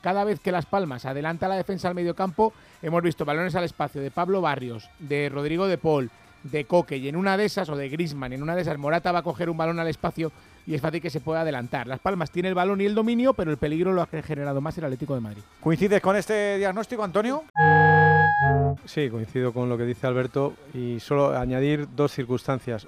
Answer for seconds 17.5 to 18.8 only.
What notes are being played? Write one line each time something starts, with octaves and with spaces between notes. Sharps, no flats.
G2 D#3 G#5
F2 C#3